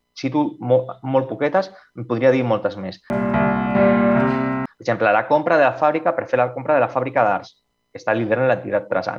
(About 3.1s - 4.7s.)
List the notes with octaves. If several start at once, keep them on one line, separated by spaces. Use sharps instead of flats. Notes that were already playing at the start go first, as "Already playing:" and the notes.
Already playing: C2 A#2 G3
C2
A#2 G3
C3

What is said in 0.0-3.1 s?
cito molt, molt poquetes, em podria dir moltes més.